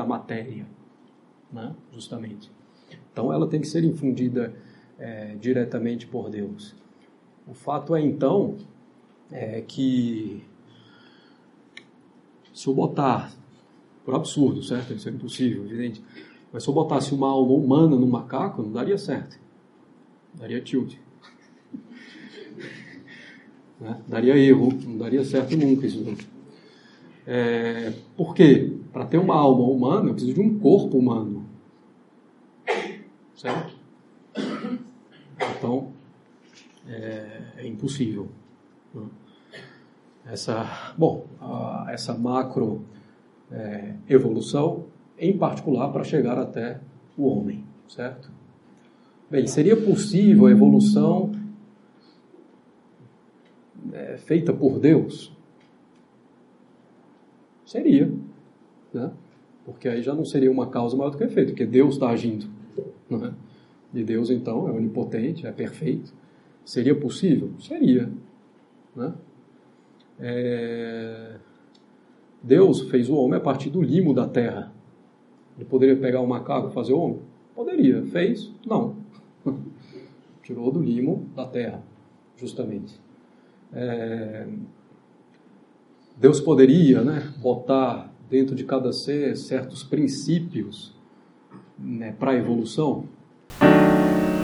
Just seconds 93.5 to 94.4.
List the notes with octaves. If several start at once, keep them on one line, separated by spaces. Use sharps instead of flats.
D#3 F#3 A3 D4